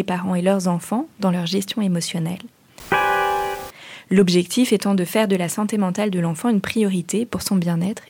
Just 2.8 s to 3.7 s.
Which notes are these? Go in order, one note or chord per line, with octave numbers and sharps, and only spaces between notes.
G4 B4 C5 D5 G#5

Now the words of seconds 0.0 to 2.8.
parents et leurs enfants dans leur gestion émotionnelle.